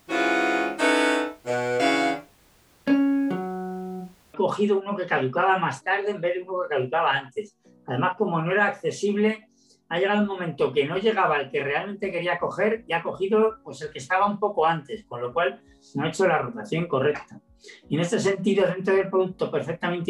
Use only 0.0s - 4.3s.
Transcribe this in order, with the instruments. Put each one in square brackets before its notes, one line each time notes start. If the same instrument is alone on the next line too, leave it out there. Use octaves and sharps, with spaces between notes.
[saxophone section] G#2 E3 C#4 F4 F#4
C#4 D#4 E4 F#4 A4 B4
B2
C#3 E3 D4 F#4 F5
[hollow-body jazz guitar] C#4
F#3